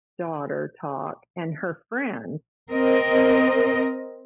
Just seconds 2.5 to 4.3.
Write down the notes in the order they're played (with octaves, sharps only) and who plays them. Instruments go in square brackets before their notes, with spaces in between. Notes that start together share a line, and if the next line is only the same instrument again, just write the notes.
[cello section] C4 A#4 D#5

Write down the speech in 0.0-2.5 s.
daughter talk and her friends